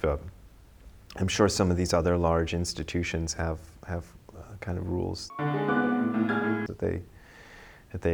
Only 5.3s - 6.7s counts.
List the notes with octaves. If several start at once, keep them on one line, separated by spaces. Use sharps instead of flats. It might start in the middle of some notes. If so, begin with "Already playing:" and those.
Already playing: C#6
D3
G#3
B3 D6 F#6
B3
A2
A2
G#3 F6 G#6
A2